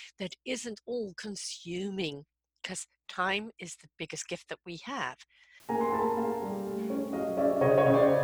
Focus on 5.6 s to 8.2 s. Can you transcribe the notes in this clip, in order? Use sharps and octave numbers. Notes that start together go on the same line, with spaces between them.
A#3 G#5 A#5
A#5 C6
A#3 A5 B5
A#3 F5 G5
G3
A3
C#4
F#3 D#5 F5
C#4 D5 E5
C#3 C#5 D#5
C#5 D#5
C#3
C5 D5